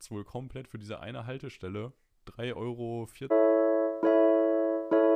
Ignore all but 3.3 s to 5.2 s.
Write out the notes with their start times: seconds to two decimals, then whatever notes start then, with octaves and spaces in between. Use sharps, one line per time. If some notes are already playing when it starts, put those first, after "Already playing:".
Already playing: E4 A4 C#5 E5
4.03 E4 A4 C#5 E5
4.91 E4 A4 C#5 E5